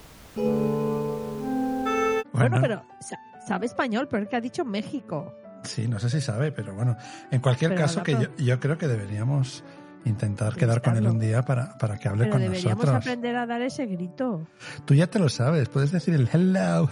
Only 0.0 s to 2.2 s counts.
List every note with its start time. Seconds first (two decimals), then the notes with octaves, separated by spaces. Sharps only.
0.36 D3 A3 G#4 B4
1.34 C4
1.86 A4